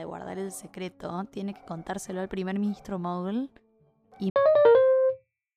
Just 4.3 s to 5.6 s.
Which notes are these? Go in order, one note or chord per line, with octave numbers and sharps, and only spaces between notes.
C#5
D#5
D5
A#4
C5